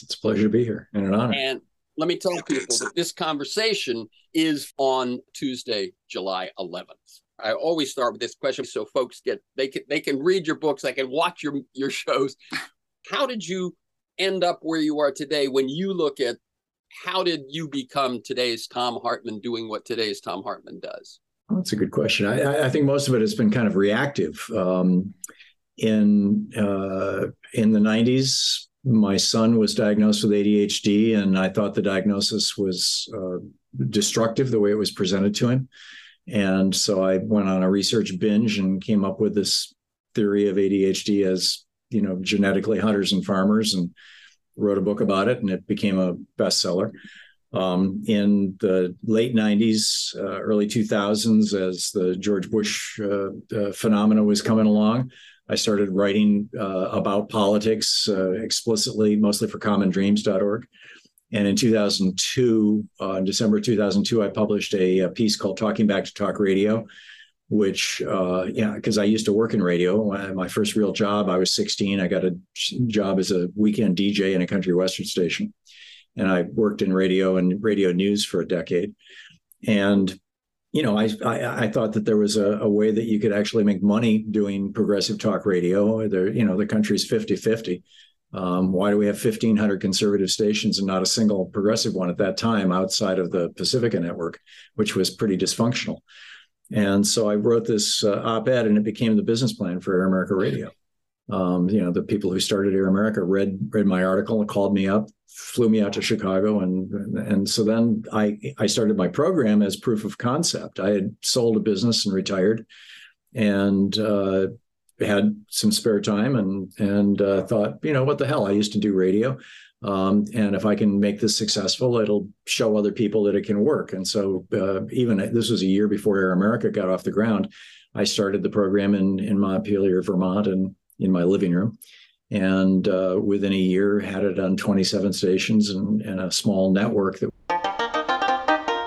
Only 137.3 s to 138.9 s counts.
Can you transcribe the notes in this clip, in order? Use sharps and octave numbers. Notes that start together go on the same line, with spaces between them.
F3
G3
A#3
A#3 D#4
C4 F4
G4
C4 F4
D#4 G4
F4 A#4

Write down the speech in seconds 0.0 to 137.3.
It's a pleasure to be here and an honor. And let me tell people that this conversation is on Tuesday, July 11th. I always start with this question so folks get they can they can read your books, they can watch your your shows. How did you end up where you are today when you look at how did you become today's Thom Hartmann doing what today's Thom Hartmann does? That's a good question. I, I, think most of it has been kind of reactive. Um, in uh, in the 90s my son was diagnosed with ADHD and I thought the diagnosis was uh, destructive the way it was presented to him and so I went on a research binge and came up with this theory of ADHD as you know genetically hunters and farmers and wrote a book about it and it became a bestseller um, in the late 90s, uh, early 2000s, as the George Bush uh, uh, phenomena was coming along, I started writing uh, about politics uh, explicitly, mostly for commondreams.org. And in 2002, uh, in December 2002, I published a, a, piece called Talking Back to Talk Radio, which uh, yeah, because I used to work in radio. When my first real job, I was 16. I got a job as a weekend DJ in a country western station, and I worked in radio and radio news for a decade. And you know, I, I, I thought that there was a, a, way that you could actually make money doing progressive talk radio. There, you know, the country's 50 50. Um, why do we have 1,500 conservative stations and not a single progressive one at that time outside of the Pacifica network, which was pretty dysfunctional? And so I wrote this uh, op-ed, and it became the business plan for Air America Radio. Um, you know, the people who started Air America read read my article and called me up, flew me out to Chicago, and and so then I I started my program as proof of concept. I had sold a business and retired, and uh, had some spare time and and uh, thought, you know, what the hell? I used to do radio, um, and if I can make this successful, it'll show other people that it can work. And so, uh, even this was a year before Air America got off the ground. I started the program in in Montpelier, Vermont, and in my living room. And uh, within a year, had it on 27 stations and, and, a small network that